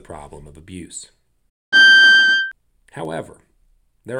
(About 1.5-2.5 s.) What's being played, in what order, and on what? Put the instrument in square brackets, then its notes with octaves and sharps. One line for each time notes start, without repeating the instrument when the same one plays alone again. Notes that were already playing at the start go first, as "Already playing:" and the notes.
[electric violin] G6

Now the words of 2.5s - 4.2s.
However, there